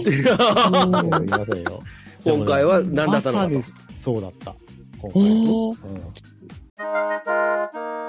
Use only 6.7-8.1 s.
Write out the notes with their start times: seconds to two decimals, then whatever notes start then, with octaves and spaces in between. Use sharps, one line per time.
6.78 G#3 D#5
6.83 D#4
6.94 F5
7.10 D#5
7.26 G#3 F4 A#4
7.73 A#3 D#4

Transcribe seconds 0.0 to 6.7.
言いませんよ。今回は何だったのかとまさにそうだった。今え回。ー、うん。